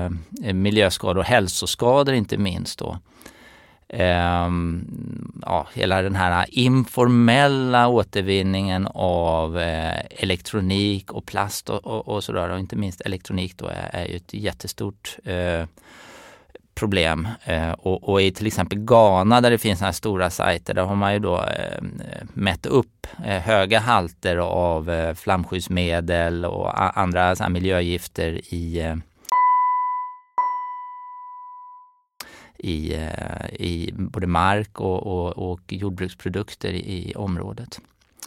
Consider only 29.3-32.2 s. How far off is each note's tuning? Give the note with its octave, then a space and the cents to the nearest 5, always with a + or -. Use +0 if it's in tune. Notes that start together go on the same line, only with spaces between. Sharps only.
B5 +15
B5 +10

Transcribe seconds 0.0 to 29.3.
miljöskador och hälsoskador inte minst då eh, ja, hela den här informella återvinningen av eh, elektronik och plast och, och, och sådär och inte minst elektronik då är, är ju ett jättestort eh, problem. Eh, och, och, i till exempel Ghana där det finns sådana här stora sajter, där har man ju då eh, mätt upp eh, höga halter av eh, flamskyddsmedel och andra så miljögifter i eh,